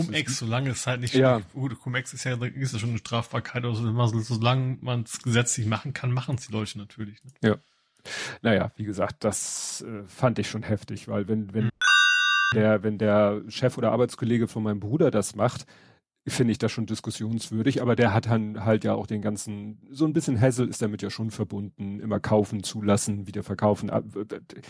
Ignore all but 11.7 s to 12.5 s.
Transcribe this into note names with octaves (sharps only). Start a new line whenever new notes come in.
D6 F#6 G6